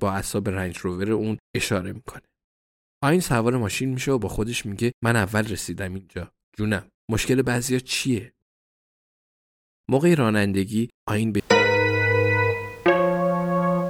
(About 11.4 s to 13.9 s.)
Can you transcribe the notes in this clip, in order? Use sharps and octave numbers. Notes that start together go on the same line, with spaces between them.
G#2 A#4 B4 B6 D#7
F3 C#5